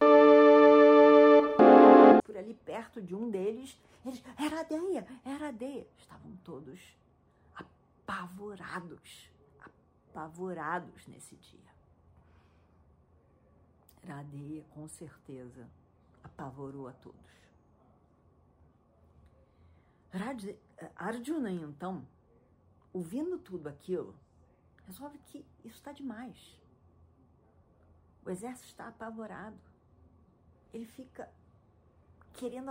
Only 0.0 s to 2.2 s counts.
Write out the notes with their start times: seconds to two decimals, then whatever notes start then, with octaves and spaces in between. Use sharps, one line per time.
0.01 D4 A4 D5
1.59 A3 C4 D4 F4 F#4 G#4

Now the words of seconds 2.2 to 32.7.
por ali perto de um deles, eles, era Deia, era Deia. Estavam todos apavorados, apavorados nesse dia. Radeia, com certeza, apavorou a todos. Arjuna, então, ouvindo tudo aquilo, resolve que isso está demais. O exército está apavorado. Ele fica querendo